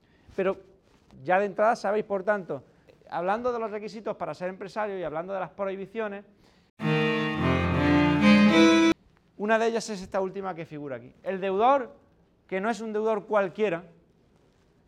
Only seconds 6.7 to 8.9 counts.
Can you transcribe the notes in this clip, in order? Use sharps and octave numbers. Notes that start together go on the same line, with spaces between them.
D#3 A3
F2 C3
D3 F3
G#3 C5
E4 B4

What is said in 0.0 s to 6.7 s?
Pero ya de entrada sabéis, por tanto, hablando de los requisitos para ser empresario y hablando de las prohibiciones,